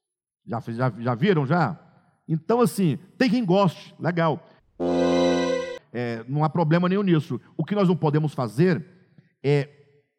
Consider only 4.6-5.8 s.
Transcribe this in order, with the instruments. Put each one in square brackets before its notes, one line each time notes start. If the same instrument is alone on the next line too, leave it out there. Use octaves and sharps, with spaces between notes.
[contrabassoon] F2 [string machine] B4 C5 B6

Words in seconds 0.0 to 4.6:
Já, já, já viram já? Então, assim, tem quem goste, legal